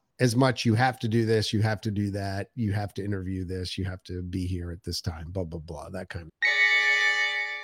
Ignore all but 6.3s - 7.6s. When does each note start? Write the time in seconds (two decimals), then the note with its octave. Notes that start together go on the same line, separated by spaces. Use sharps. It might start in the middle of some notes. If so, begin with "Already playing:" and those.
6.42 G#4 D5 A#6 B6 C#7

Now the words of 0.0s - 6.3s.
as much you have to do this, you have to do that, you have to interview this, you have to be here at this time, blah blah blah, that kind